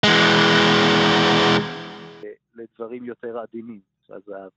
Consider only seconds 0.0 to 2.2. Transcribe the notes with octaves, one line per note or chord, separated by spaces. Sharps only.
E3 G#3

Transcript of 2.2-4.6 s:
לדברים יותר עדינים. אז